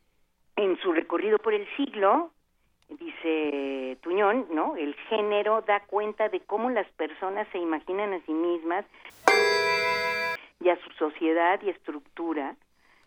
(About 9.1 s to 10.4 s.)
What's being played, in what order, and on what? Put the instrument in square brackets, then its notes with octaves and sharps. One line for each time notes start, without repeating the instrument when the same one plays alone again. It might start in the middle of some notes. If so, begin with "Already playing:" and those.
[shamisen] G4 [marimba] G#4 A#4 [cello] B4 E5 [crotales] G#6 C7 D7